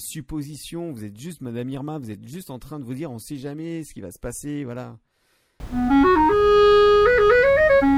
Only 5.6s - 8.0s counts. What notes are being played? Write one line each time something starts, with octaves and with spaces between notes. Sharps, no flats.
B3
C#4
F#4
D#4
G#4
B4
G#4
B4
C#5
D#5
C#5
C#4